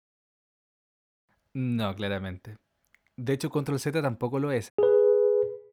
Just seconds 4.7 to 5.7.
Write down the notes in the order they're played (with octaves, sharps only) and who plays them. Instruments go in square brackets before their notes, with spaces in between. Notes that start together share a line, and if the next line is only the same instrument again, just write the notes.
[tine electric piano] G#4 B4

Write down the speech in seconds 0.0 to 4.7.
No, claramente. De hecho, Control Z tampoco lo es.